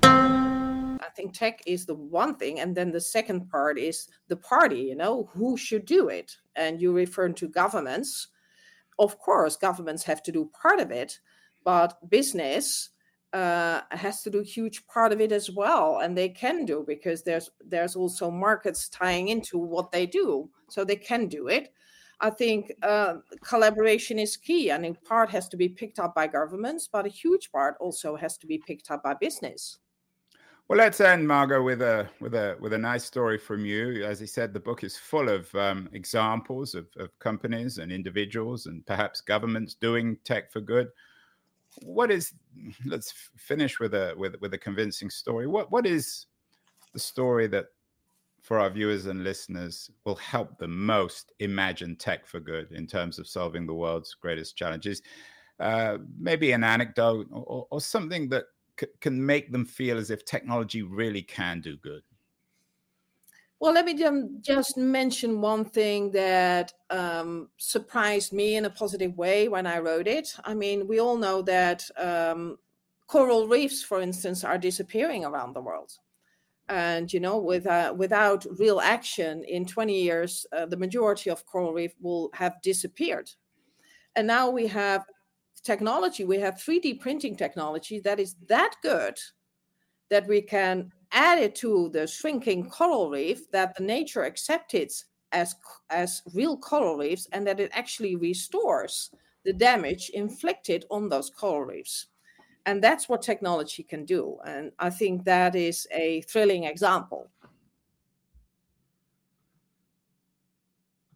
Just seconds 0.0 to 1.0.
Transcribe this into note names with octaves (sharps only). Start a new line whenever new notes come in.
C4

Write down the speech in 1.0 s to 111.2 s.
I think tech is the one thing. And then the second part is the party, you know, who should do it? And you refer to governments. Of course, governments have to do part of it, but business uh, has to do huge part of it as well, and they can do because there's there's also markets tying into what they do, so they can do it. I think uh, collaboration is key, and in part has to be picked up by governments, but a huge part also has to be picked up by business. Well, let's end, Marga, with a with a with a nice story from you. As he said, the book is full of um, examples of, of companies and individuals and perhaps governments doing tech for good what is let's finish with a with with a convincing story. What what is the story that for our viewers and listeners will help the most imagine tech for good in terms of solving the world's greatest challenges? Uh, maybe an anecdote or, or something that c- can make them feel as if technology really can do good well, let me just mention one thing that um, surprised me in a positive way when I wrote it. I mean, we all know that um, coral reefs, for instance, are disappearing around the world. And, you know, with, uh, without real action in 20 years, uh, the majority of coral reef will have disappeared. And now we have technology, we have 3D printing technology that is that good that we can added to the shrinking coral reef that the nature accepted as as real coral reefs and that it actually restores the damage inflicted on those coral reefs. And that's what technology can do. And i think that is a thrilling example